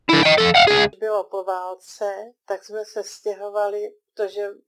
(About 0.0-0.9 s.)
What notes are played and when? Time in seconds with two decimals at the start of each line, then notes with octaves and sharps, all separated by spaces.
0.10 D3 E4
0.23 D#5 G5
0.38 F3 A4
0.55 F5 F#5
0.67 C#2 G#4